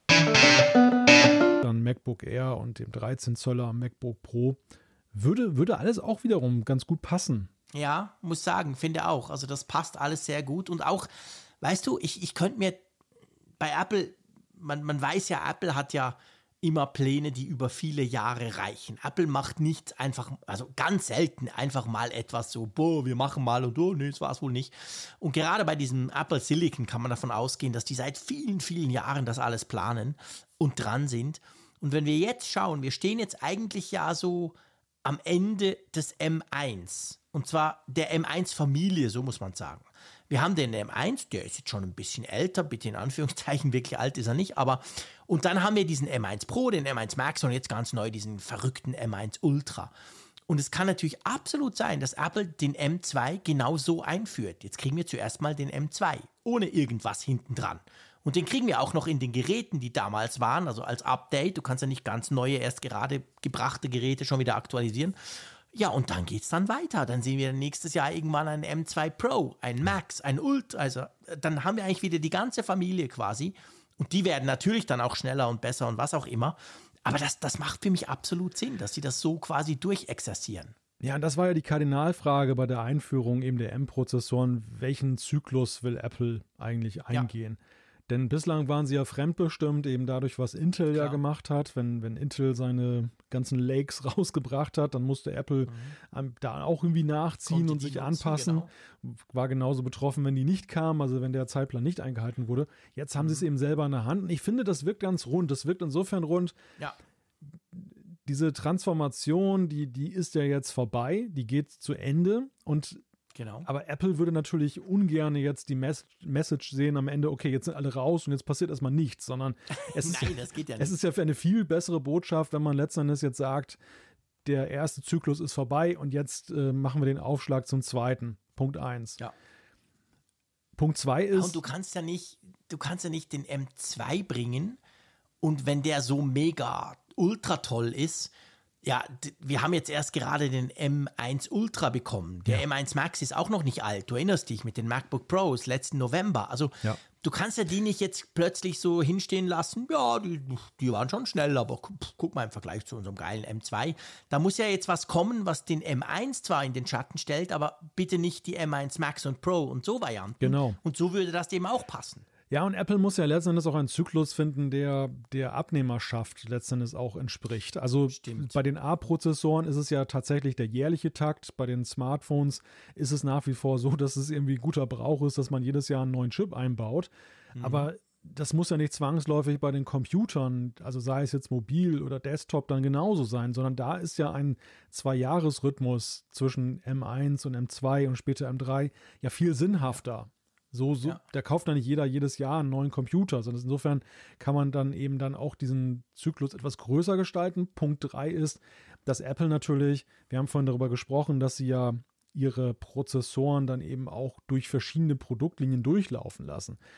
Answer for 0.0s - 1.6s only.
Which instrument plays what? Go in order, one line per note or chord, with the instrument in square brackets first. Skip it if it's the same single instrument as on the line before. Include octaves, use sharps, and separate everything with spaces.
[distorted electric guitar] E3 [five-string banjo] D4
[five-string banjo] A3
[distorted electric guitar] C3
[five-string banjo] D4
D5
B3
B3
[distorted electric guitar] B2 [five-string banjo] D4
[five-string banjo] D4
F4